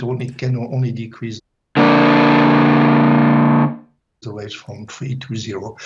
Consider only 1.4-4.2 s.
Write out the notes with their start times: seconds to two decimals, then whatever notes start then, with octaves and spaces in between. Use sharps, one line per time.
1.77 D3 A#3 D4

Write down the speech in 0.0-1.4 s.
only can only decrease